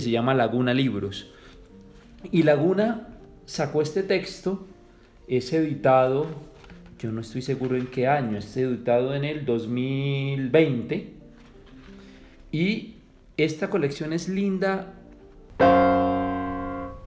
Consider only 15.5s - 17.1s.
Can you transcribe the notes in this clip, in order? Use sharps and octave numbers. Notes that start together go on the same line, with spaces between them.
F#2 C5 F5